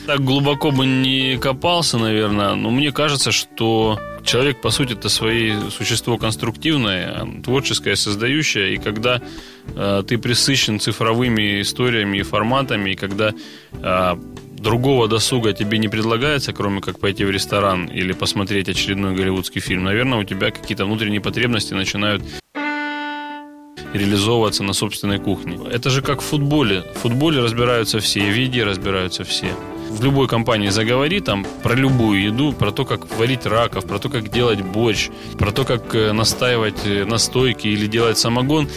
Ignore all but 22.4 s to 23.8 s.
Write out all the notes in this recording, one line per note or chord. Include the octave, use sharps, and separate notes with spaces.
D4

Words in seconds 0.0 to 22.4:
Так глубоко бы не копался, наверное, но мне кажется, что человек, по сути, это свое существо конструктивное, творческое, создающее, и когда э, ты присыщен цифровыми историями и форматами, и когда э, другого досуга тебе не предлагается, кроме как пойти в ресторан или посмотреть очередной голливудский фильм, наверное, у тебя какие-то внутренние потребности начинают